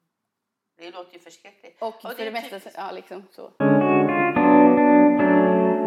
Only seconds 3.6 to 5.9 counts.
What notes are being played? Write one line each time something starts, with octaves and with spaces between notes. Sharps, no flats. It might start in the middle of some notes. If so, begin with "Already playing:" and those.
Already playing: D3 G#3 C#4
F#4
F4
F#3 B3 D4
D4
F#3 A3 C#4 D4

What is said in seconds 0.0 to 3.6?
Det låter ju förskräckligt. Och för är det mesta, typiskt. ja liksom så.